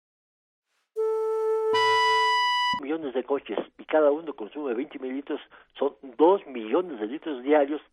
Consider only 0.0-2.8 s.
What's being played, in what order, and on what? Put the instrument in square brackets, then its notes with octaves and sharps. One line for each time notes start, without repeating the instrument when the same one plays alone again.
[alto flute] A4
[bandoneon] B5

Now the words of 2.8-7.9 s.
millones de coches y cada uno consume 20 mililitros, son 2 millones de litros diarios